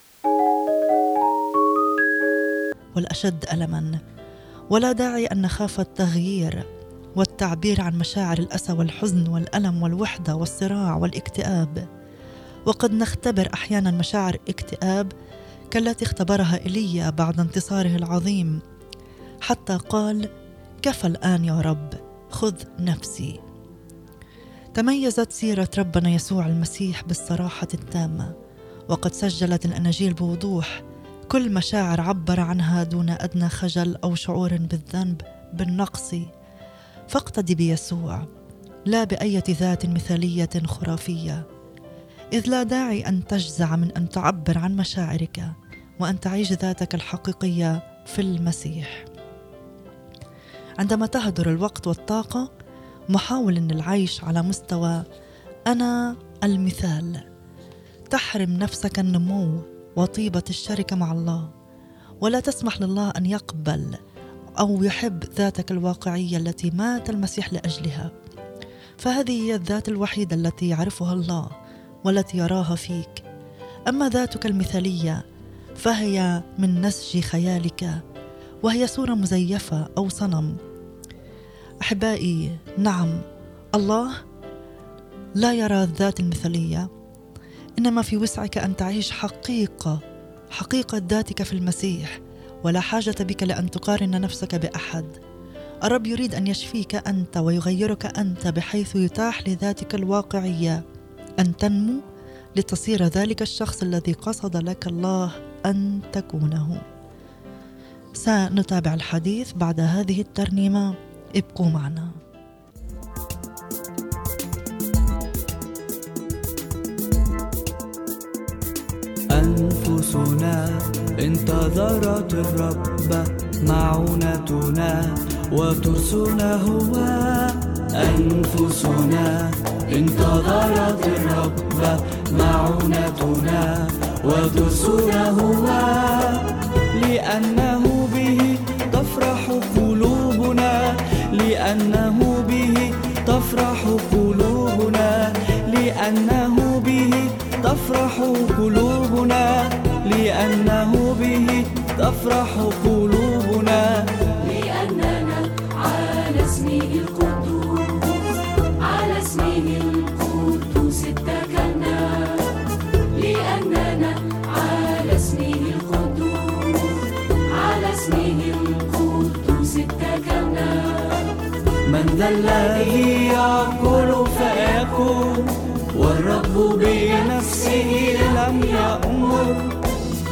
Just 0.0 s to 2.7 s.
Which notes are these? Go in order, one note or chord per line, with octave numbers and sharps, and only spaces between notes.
D#4 G#4 C#5 G#5
F#5
G#5
D#5
D#5
D#4 G#4 C#5 F#5
G#5
A#5
D#4 G#4 C#5 C#6
D#6
G#6
D#4 G#4 C#5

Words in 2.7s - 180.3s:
والأشد ألما. ولا داعي أن نخاف التغيير والتعبير عن مشاعر الأسى والحزن والألم والوحدة والصراع والاكتئاب. وقد نختبر أحيانا مشاعر اكتئاب كالتي اختبرها إيليا بعد انتصاره العظيم حتى قال كفى الآن يا رب خذ نفسي. تميزت سيرة ربنا يسوع المسيح بالصراحة التامة. وقد سجلت الأناجيل بوضوح. كل مشاعر عبر عنها دون أدنى خجل أو شعور بالذنب بالنقص. فاقتدي بيسوع لا بايه ذات مثالية خرافية. إذ لا داعي أن تجزع من أن تعبر عن مشاعرك وأن تعيش ذاتك الحقيقية في المسيح. عندما تهدر الوقت والطاقة محاول العيش على مستوى أنا المثال. تحرم نفسك النمو وطيبة الشركة مع الله. ولا تسمح لله أن يقبل أو يحب ذاتك الواقعية التي مات المسيح لأجلها. فهذه هي الذات الوحيدة التي يعرفها الله والتي يراها فيك. أما ذاتك المثالية فهي من نسج خيالك وهي صورة مزيفة أو صنم. أحبائي نعم الله لا يرى الذات المثالية. إنما في وسعك أن تعيش حقيقه حقيقه ذاتك في المسيح ولا حاجة بك لأن تقارن نفسك بأحد. الرب يريد أن يشفيك أنت ويغيرك أنت بحيث يتاح لذاتك الواقعية. أن تنمو لتصير ذلك الشخص الذي قصد لك الله أن تكونه. سنتابع الحديث بعد هذه الترنيمة. ابقوا معنا. أنفسنا. انتظرت الرب معونتنا وترسنا هو أنفسنا. انتظرت الرب معونتنا وترسنا هو لأنه به تفرح قلوبنا. لأنه به تفرح قلوبنا. لأنه به تفرح قلوبنا. لأنه به تفرح قلوبنا. لأننا على اسمه القدوس على اسمه القدوس اتكلنا. لأننا على اسمه القدوس على اسمه القدوس اتكلنا. من ذا الذي يأكل فيكون والرب بنفسه لم يأمر.